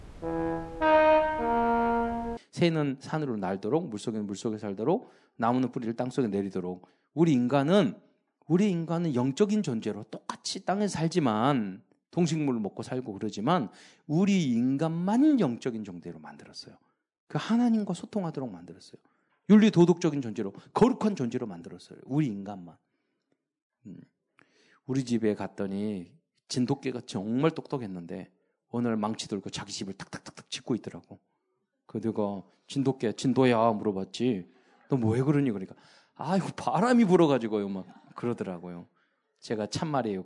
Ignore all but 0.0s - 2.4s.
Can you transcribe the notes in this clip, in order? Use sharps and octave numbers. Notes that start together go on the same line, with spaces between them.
E3
D#4
A#3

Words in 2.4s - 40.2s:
새는 산으로 날도록, 물속에는 물속에 살도록, 나무는 뿌리를 땅속에 내리도록. 우리 인간은, 우리 인간은 영적인 존재로 똑같이 땅에 살지만, 동식물을 먹고 살고 그러지만, 우리 인간만 영적인 존재로 만들었어요. 그 하나님과 소통하도록 만들었어요. 윤리 도덕적인 존재로, 거룩한 존재로 만들었어요. 우리 인간만. 음. 우리 집에 갔더니 진돗개가 정말 똑똑했는데 오늘 망치 들고 자기 집을 탁탁탁탁 짓고 있더라고. 그 내가 진돗개 진도야 물어봤지. 너뭐왜 그러니 그러니까 아이고 바람이 불어가지고요 막 그러더라고요. 제가 참말이에요